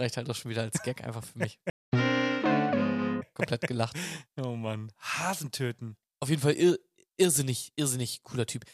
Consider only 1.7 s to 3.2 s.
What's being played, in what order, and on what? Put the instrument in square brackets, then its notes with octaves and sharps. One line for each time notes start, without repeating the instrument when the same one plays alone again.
[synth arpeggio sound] B2 [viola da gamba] C4 D4 A#4
[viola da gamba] D3 A3 C#4 [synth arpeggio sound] D#4 C5 [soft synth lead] F#5
[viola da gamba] G#2 F3 G#3 [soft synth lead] B3 [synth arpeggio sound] C#5